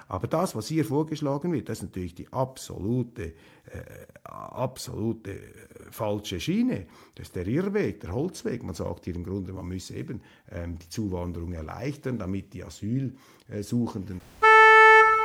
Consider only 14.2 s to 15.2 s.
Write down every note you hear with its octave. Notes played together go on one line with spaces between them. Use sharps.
A4